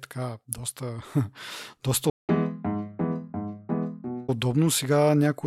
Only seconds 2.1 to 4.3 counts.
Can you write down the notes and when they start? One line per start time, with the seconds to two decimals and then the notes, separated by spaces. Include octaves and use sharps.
2.29 E3 G#3 B3
2.65 G#2
2.99 E3 G#3 B3
3.34 G#2
3.69 E3 G#3 B3
4.04 B2